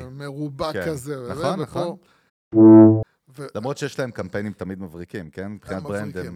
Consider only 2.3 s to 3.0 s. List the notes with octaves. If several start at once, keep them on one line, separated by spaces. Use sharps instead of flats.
A2